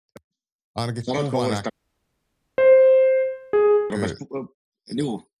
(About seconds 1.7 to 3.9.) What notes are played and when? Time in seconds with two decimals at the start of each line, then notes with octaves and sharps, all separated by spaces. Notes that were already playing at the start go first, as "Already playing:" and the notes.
2.58 C5
3.53 G#4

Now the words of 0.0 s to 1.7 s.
Ainakin kuva näkyy.